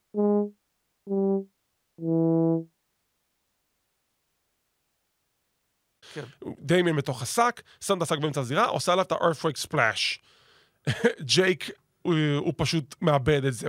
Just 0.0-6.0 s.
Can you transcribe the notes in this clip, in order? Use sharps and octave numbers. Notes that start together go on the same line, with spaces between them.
G#3
G3
E3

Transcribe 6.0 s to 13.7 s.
כן. דיימיאן בתוך השק, שם את השק באמצע הזירה, עושה עליו את ה-earthquake splash. ג'ייק, הוא, הוא פשוט מאבד את זה.